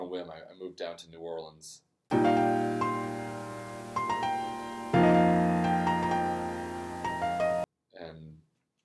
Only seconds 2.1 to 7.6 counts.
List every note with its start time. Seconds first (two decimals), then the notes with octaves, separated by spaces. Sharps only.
2.11 A#2 G3 D#4 G5
2.24 F5
2.37 G5
2.81 C6
3.96 C6
4.10 A#5
4.23 G5
4.93 F2 F3 A#3 D#4 F5
5.03 D#5
5.14 F5
5.64 G5
5.87 A#5
6.03 A#5
6.11 G5
7.04 A#5
7.22 F5
7.40 D#5